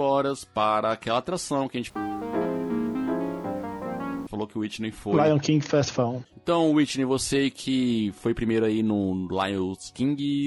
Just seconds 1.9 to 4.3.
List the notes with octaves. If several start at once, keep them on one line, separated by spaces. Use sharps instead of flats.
G#2 G4
A#3
F3 G#3 E4 G#4
A#3
C4
G#2 A#3
C4
F3 G#3 E4 G#4
C#4
G2 C4
A#3
F3 A#3 C4
C#4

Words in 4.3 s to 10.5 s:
falou que o Whitney foi. Lion King Festival. Então, Whitney, você que foi primeiro aí no Lion King,